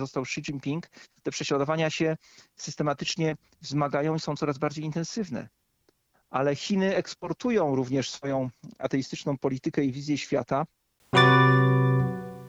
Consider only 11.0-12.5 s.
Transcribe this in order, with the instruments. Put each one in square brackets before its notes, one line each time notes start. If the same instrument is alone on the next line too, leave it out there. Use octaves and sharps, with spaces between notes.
[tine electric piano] C3 F#3 F#4 B4 D6 A6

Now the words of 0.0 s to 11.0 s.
został Xi Jinping, te prześladowania się systematycznie wzmagają i są coraz bardziej intensywne. Ale Chiny eksportują również swoją ateistyczną politykę i wizję świata